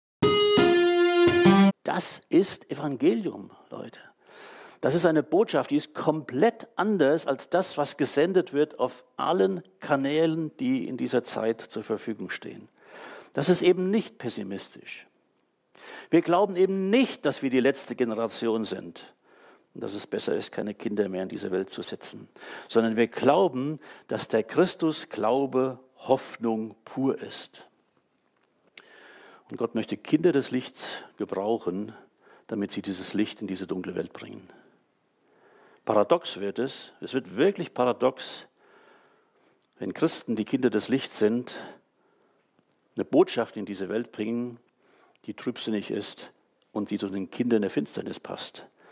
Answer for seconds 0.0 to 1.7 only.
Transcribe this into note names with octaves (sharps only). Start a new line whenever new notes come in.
G#4
F4
F4
G3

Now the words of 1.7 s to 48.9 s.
Das ist Evangelium, Leute. Das ist eine Botschaft, die ist komplett anders als das, was gesendet wird auf allen Kanälen, die in dieser Zeit zur Verfügung stehen. Das ist eben nicht pessimistisch. Wir glauben eben nicht, dass wir die letzte Generation sind und dass es besser ist, keine Kinder mehr in diese Welt zu setzen, sondern wir glauben, dass der Christusglaube Hoffnung pur ist. Und Gott möchte Kinder des Lichts gebrauchen, damit sie dieses Licht in diese dunkle Welt bringen. Paradox wird es, es wird wirklich paradox, wenn Christen, die Kinder des Lichts sind, eine Botschaft in diese Welt bringen, die trübsinnig ist und die zu den Kindern der Finsternis passt.